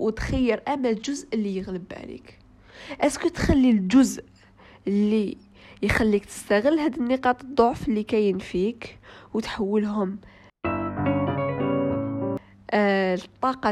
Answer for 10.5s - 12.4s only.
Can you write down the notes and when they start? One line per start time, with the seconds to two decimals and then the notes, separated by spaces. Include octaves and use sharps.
10.64 G1 E4 E5
10.97 G2 D3
11.06 C#4 C#5
11.27 C#3 D5
11.38 C#5
11.49 B4
11.58 G3 B3 C#4 C#5
11.90 A2
12.21 G3